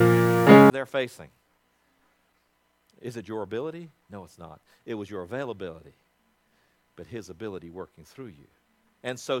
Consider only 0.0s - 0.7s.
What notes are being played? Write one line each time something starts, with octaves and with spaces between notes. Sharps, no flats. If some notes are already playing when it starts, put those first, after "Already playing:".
Already playing: A#2 F3 A#3
C#3 G#3 C#4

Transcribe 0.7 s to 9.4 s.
they're facing. Is it your ability? No, it's not. It was your availability but His ability working through you. And so,